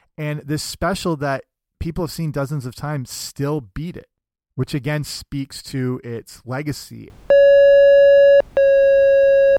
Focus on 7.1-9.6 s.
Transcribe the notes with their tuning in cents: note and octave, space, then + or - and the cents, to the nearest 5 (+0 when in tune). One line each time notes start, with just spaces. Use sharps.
C#5 +20
C#5 -15